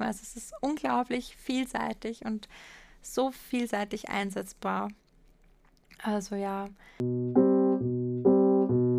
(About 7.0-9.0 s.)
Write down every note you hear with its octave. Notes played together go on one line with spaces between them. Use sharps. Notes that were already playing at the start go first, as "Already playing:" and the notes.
Already playing: B2
G3 C4
B2
G3 C4
B2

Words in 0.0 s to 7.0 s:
Also es ist unglaublich vielseitig und so vielseitig einsetzbar. Also ja,